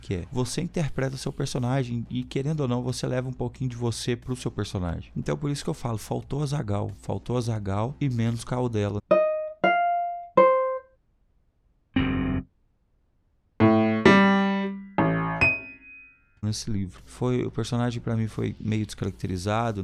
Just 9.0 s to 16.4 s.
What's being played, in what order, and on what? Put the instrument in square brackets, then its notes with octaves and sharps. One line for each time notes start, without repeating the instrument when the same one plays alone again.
[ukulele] D#5
F5
C5
[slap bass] F#1 E2 G2 C4
[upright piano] A2
G3
A1
D#7